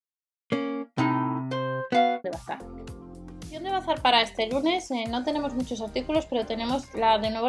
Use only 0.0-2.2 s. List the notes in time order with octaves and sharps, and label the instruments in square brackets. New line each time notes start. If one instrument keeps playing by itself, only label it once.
[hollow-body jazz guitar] A#3 C#4
[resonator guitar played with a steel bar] A2 D#4 [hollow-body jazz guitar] C3
[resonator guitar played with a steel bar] C5
[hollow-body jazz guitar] B3 [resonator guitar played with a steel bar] F#4 F5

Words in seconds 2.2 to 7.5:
de bazar. De bazar para este lunes eh, no tenemos muchos artículos, pero tenemos la, de nuevo